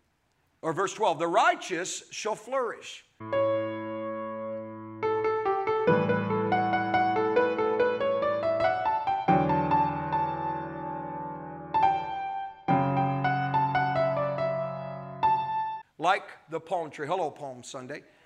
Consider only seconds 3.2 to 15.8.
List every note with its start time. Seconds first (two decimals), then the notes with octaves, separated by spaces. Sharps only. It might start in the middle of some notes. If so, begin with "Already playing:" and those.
Already playing: A2
3.33 C#5
5.03 A4
5.24 A4
5.45 G4
5.67 A4
5.87 A2 E3 G3 B4
6.09 B4
6.30 A4
6.52 F#5
6.73 F#5
6.94 F#5
7.16 A4
7.36 B4
7.58 A4
7.80 B4
8.00 C#5
8.22 D5
8.43 E5
8.60 E5
8.64 F#5
8.85 A5
9.07 G5
9.28 E2 D3 F#3 G5
9.49 A5
9.71 A5
10.13 A5
11.74 A5
11.83 G5
12.68 F#2 C#3 F#3 G5
12.97 G5
13.24 F#5
13.54 A5
13.75 F#5
13.96 E5
14.17 D5
14.38 E5
15.23 A5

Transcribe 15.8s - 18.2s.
like the palm tree. Hello, Palm Sunday.